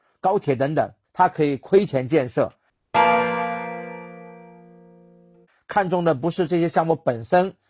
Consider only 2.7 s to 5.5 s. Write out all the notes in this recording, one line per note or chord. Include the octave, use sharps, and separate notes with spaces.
F3 A#3 B4